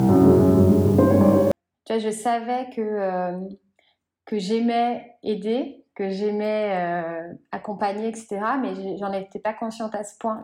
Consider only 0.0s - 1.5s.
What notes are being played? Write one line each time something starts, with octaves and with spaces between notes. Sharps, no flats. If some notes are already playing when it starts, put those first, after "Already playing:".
Already playing: C2
F#2
G#3
F#2
G2
G#3
G2
G#2 C5
C#5
G3
D5
C#5